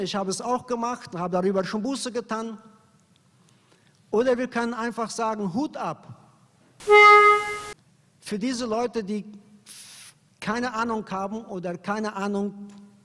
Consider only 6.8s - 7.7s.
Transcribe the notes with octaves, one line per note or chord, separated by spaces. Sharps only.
G#4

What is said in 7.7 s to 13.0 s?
für diese Leute, die keine Ahnung haben oder keine Ahnung,